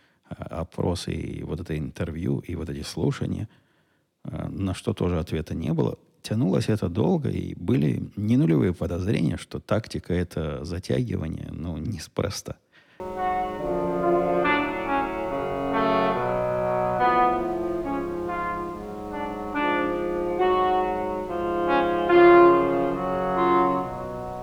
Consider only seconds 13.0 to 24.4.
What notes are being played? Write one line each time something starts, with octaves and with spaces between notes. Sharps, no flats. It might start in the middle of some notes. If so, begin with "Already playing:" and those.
Already playing: G#2 F#3
F#4
F#2 D3 F3
F4
A2 F#3 D4
C#4
F#2 C#3 F#3
A3
B2 F#3
A2 F3 B3
G#2 F3 C#4
F4
G#2 F#3
D4
G#2 F3 D4
G#2 F#3 F#4
G#2 F3
C#4
F#2 C#3 F3 F4
F#2 C#3 F#3
F4
B2 F#3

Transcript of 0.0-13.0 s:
а, опросы и вот это интервью, и вот эти слушания, на что тоже ответа не было. Тянулось это долго, и были не нулевые подозрения, что тактика это затягивание, ну, неспроста.